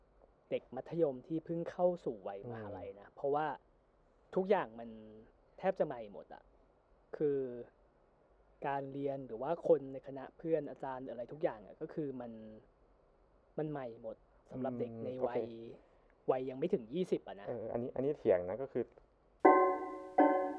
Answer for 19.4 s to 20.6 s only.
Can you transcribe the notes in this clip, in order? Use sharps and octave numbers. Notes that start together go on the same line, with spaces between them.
D#4 F#4 C#5 F#5
D#4 F#4 C#5 F#5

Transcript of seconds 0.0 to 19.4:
เด็กมัธยมที่เพิ่งเข้าสู่วัยมหาลัยนะ เพราะว่าทุกอย่างมันแทบจะใหม่หมดอะคือการเรียนหรือว่าคนในคณะเพื่อนอาจารย์อะไรทุกอย่างอะก็คือมันมันใหม่หมดสำหรับเด็กในวัยวัยยังไม่ถึงยี่สิบอะนะเอออันนี้อันนี้เถียงนะก็คือ